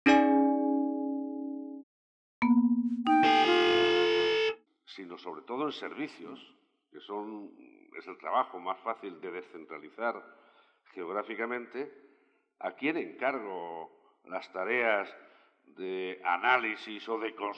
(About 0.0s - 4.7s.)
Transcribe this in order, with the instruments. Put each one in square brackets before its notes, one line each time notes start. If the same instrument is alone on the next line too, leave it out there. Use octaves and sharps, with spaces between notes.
[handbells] C#4 D#4 G#4 D5 G#5
[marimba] A#3 B3
[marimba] D#4 [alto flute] G5
[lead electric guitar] A4 G#5
[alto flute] F4